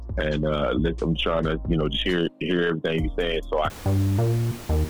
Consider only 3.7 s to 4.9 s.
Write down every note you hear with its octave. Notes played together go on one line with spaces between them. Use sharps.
G2
A#2
D#2